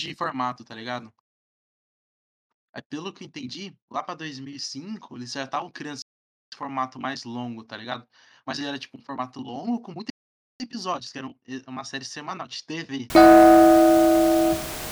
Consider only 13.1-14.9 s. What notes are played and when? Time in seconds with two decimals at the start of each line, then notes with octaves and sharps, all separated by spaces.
13.15 E4 D#5 F#5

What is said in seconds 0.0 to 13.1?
de formato, tá ligado? Aí, pelo que eu entendi, lá pra 2005, eles já estavam criando esse formato mais longo, tá ligado? Mas ele era, tipo, um formato longo com muitos episódios, que era um- uma série semanal de TV,